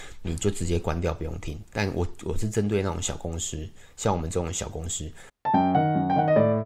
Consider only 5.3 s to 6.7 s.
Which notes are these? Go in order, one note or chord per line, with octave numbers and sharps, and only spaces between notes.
A5
F#2 G5
D#3 F#5
F#2
G5
D#3 F#5
D#5
A2 D5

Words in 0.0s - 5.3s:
你就直接关掉不用听。但我我是针对那种小公司，像我们这种小公司